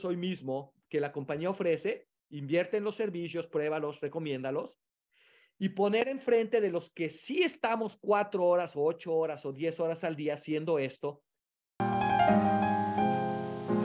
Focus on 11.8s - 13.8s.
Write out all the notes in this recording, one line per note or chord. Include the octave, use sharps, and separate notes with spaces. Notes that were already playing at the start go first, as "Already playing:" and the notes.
Already playing: A#2 G3 G5
G5
G#5
G5
F5
G#2 G3 D#5
G5
G#5
C3 F3 G#3 G5
A#2 F3 G#3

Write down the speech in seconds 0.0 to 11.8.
hoy mismo que la compañía ofrece, invierte en los servicios, pruébalos, recomiéndalos y poner enfrente de los que sí estamos cuatro horas o ocho horas o diez horas al día haciendo esto